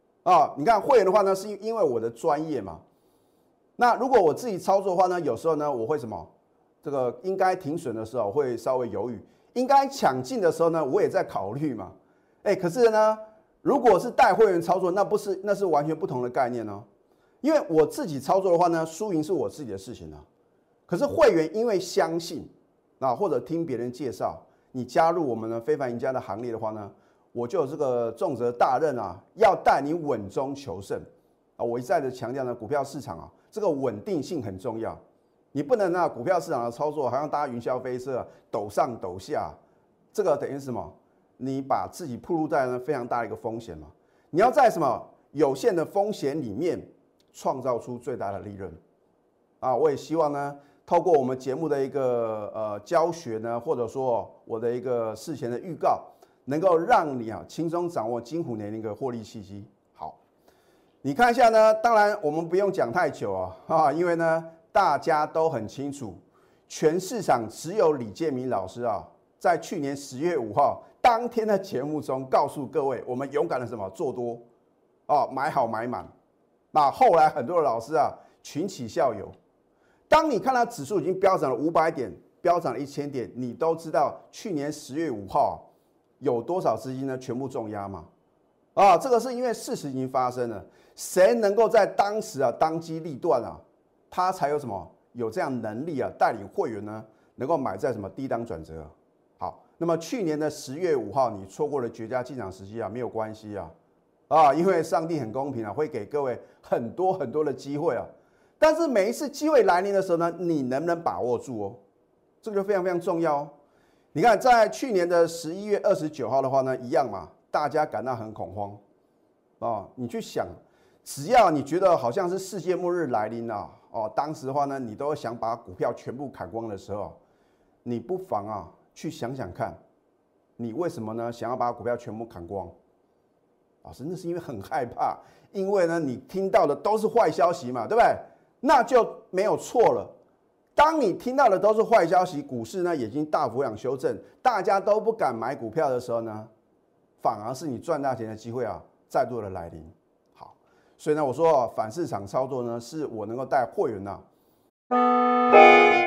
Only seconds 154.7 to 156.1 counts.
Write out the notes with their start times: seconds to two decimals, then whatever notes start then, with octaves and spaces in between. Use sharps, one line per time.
154.91 B3 A4
155.53 F4 G#4 A#4 D#5 F#5 G5